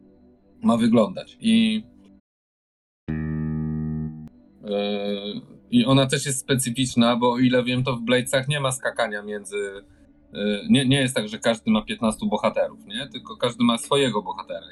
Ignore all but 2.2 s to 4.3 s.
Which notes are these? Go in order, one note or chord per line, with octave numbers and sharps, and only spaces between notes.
D#2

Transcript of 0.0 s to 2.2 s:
ma wyglądać. I,